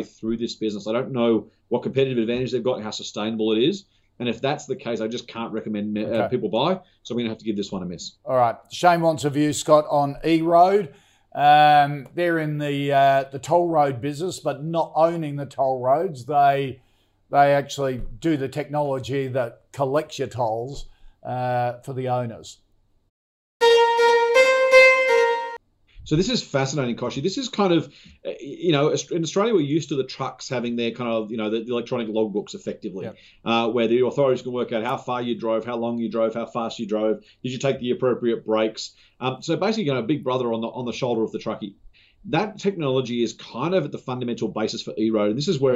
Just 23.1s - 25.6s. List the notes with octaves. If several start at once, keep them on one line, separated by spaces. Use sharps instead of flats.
A#4
A#4
C5
C5
A#4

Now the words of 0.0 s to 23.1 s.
through this business. I don't know what competitive advantage they've got, how sustainable it is. And if that's the case, I just can't recommend uh, Okay. people buy. So I'm going to have to give this one a miss. All right. Shane wants a view, Scott, on E Road. Um, they're in the uh, the toll road business, but not owning the toll roads. They they actually do the technology that collects your tolls uh, for the owners.